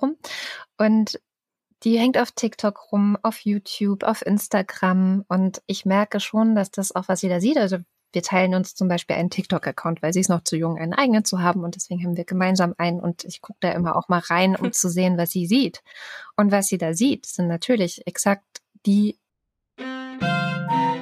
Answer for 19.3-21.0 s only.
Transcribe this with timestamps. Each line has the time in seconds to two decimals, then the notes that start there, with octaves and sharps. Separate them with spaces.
19.79 C4
20.22 D3 F3 G3 C5 F5
20.69 E3 C4 B4 A#5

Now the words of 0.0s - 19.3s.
rum. Und die hängt auf TikTok rum, auf YouTube, auf Instagram. Und ich merke schon, dass das auch, was sie da sieht, also wir teilen uns zum Beispiel einen TikTok-Account, weil sie ist noch zu jung, einen eigenen zu haben. Und deswegen haben wir gemeinsam einen. Und ich gucke da immer auch mal rein, um zu sehen, was sie sieht. Und was sie da sieht, sind natürlich exakt die